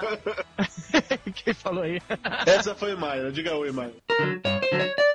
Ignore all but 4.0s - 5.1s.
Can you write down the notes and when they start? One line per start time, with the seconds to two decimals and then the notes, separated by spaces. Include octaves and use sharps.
4.10 A#4
4.19 D3 F#3
4.45 G2 C#5
4.62 C5
4.72 D3 F#3
4.80 C#5
4.98 D5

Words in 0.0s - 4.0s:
Quem falou aí? Essa foi Mayra, diga oi, Mayra.